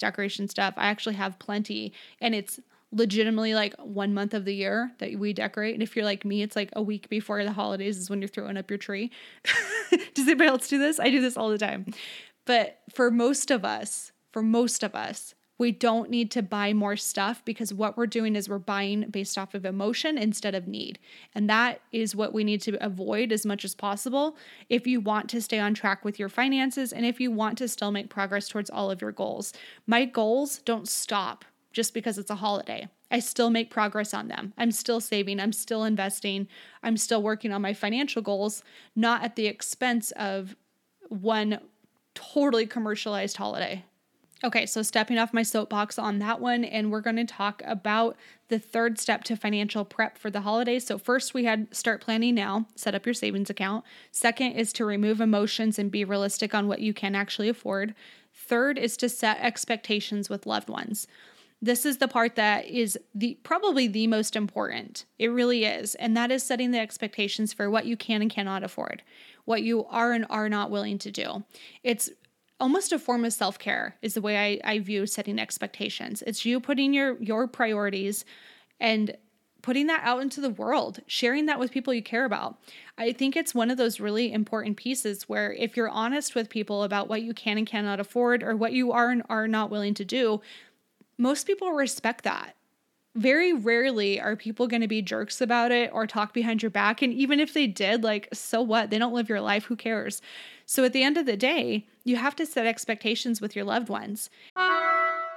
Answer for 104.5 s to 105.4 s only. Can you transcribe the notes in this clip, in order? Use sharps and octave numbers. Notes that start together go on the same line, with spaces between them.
F#4
E4
E5